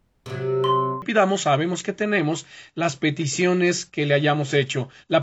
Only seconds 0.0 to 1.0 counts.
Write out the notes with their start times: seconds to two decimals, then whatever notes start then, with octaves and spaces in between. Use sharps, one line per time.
0.26 C3 F#3
0.64 C6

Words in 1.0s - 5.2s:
pidamos, sabemos que tenemos las peticiones que le hayamos hecho. La